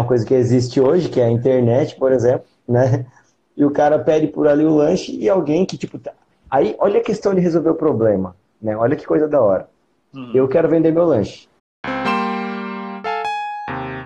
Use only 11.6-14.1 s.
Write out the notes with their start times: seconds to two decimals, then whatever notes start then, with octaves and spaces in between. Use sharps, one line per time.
11.84 C#2 C4
12.05 G3 A#3 G5 C6 E7
13.04 A4 F5 G#5 A5
13.25 G#5
13.68 D#2 C3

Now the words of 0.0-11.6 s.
uma coisa que existe hoje, que é a internet, por exemplo, né? E o cara pede por ali o lanche e alguém que, tipo, tá... Aí, olha a questão de resolver o problema, né? Olha que coisa da hora. Hum. Eu quero vender meu lanche.